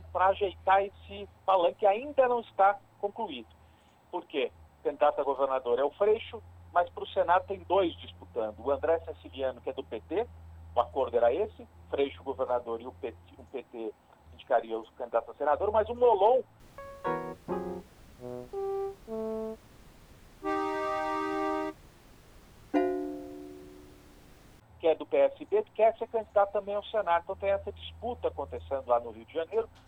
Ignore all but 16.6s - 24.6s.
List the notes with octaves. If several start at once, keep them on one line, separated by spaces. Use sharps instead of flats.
C#5
E3 B3 F#4 A#4 B4 C#5
F2 F3 F#3 G4 G#4
B2
G4
A3
D#4 G4
D4 F#4 C5 E5 F5 A5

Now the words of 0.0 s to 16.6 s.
ajeitar esse palanque que ainda não está concluído. Por quê? Candidato a governador é o Freixo, mas para o Senado tem dois disputando. O André Ceciliano, que é do PT, o acordo era esse, Freixo governador e o PT, o PT indicaria os candidatos a senador, mas o Molon,